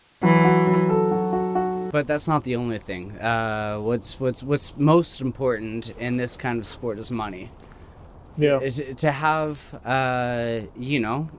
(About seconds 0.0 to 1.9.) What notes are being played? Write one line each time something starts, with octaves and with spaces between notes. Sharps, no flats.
E3 F#3
F#4
F#3
A4
F#3
F#4
F#4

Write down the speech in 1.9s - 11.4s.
but that's not the only thing. Uh, what's what's what's most important in this kind of sport is money. Yeah. Is to have uh, you know